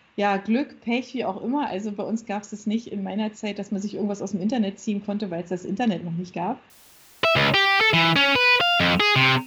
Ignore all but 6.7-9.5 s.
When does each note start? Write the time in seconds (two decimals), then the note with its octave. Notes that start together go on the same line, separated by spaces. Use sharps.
7.25 E5
7.36 C#2
7.54 G4
7.81 A4
7.94 E3
8.16 C#4
8.36 B4
8.61 F5
8.80 F2
9.00 G#4
9.16 C3